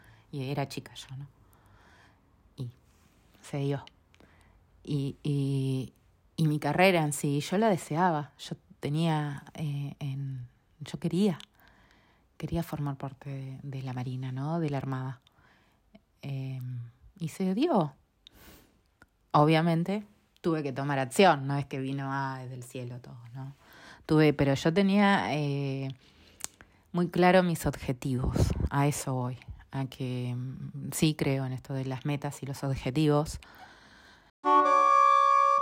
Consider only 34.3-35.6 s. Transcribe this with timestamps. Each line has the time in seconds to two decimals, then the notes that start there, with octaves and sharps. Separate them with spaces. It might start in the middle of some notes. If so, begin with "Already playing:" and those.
34.45 D4 F#4
34.65 C#5 D6